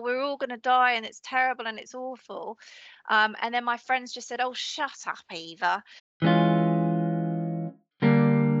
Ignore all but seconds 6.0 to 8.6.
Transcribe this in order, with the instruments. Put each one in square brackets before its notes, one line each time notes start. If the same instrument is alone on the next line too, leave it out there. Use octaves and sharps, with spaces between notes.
[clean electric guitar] E3 G#3 C#4 F4
D3 G3 A#3 D4